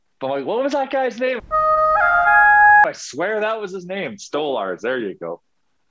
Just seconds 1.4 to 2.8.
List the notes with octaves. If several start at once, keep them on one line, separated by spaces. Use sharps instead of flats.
D#5
D#5
G#5
F5
G#5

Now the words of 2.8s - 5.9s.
I swear that was his name. Stolarz. There you go.